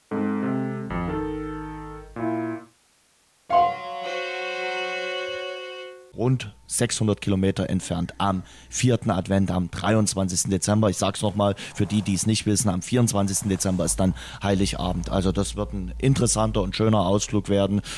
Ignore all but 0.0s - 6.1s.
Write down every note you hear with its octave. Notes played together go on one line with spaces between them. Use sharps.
G#2 G#3 C4 A4
C3
G#1 F2
D#3 A4
A#2 E4
C#5 F5 F#5 C6
F#4 C5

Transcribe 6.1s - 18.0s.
Rund 600 Kilometer entfernt am vierten Advent am 23. Dezember. Ich sage es nochmal für die, die es nicht wissen, am 24. Dezember ist dann Heiligabend. Also das wird ein interessanter und schöner Ausflug werden.